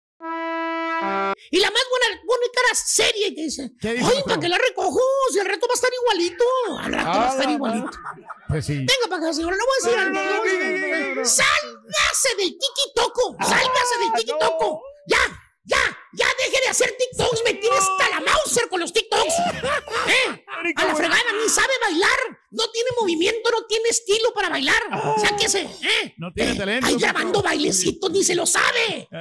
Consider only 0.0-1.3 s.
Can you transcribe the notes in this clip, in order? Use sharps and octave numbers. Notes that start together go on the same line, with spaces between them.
E4
G3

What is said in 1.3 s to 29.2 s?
Y la más buena, pone cara seria y te dice, ¿Qué dice, ay? ¿para qué la recojo? Si al rato va a estar igualito. Al rato va a estar Ah, igualito. Pues sí. Venga para acá, señora, le voy a decir algo. le voy a decir algo. Sálgase del tiki-toco. Sálgase del tiki-toco. Ya, ya, ya deje de hacer TikToks. Me tiene hasta la Mauser con los TikToks. ¿Eh? A la fregada, ni sabe bailar. No tiene movimiento, no tiene estilo para bailar. ¿Eh? No tiene Eh, talento, Ahí grabando bailecitos, ni se lo sabe.